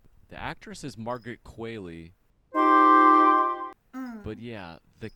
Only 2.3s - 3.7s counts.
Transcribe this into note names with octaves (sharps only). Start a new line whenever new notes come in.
D#4 F4 G4 C5 C6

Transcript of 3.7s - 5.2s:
but yeah, the Mm.